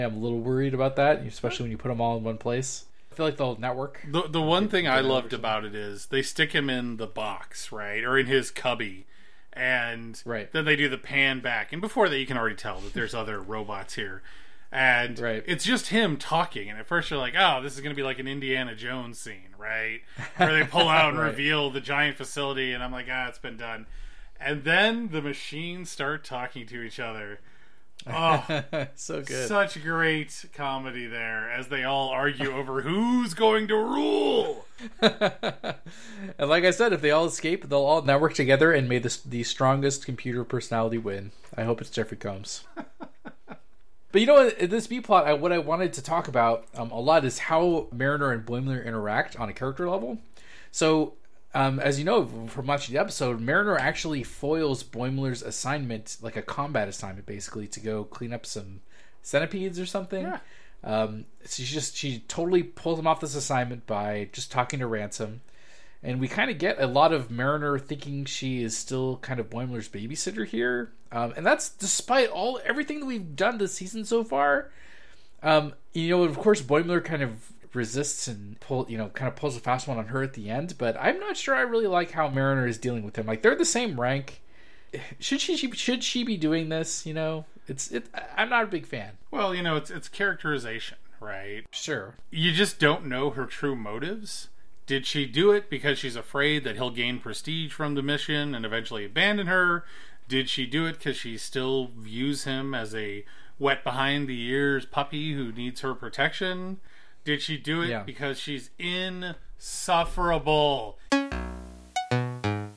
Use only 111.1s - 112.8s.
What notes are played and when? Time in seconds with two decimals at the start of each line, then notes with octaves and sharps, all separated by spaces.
111.12 C#4
111.32 B1
111.96 F#5
112.11 B2
112.44 G#2